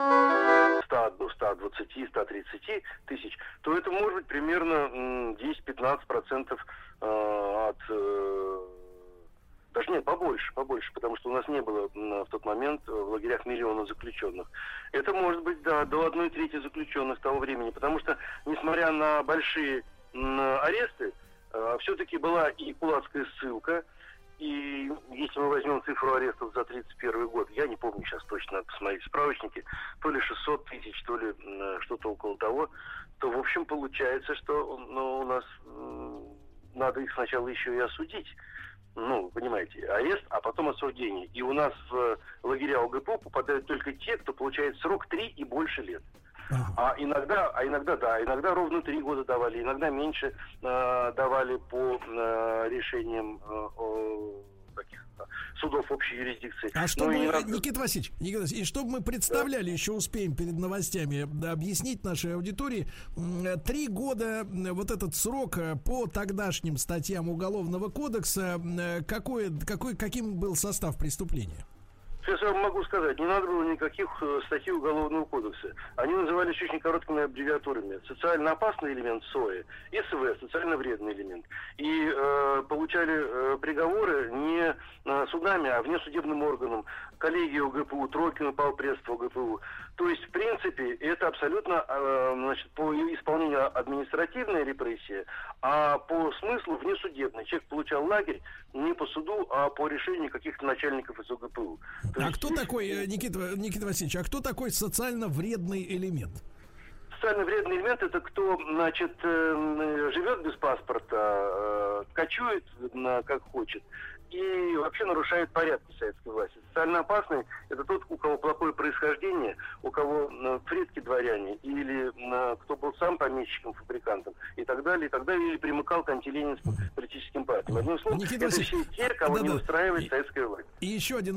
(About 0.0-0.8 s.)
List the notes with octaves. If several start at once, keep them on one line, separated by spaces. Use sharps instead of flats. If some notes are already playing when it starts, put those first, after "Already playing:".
Already playing: C#4
B4
E4 G4 C#5
B4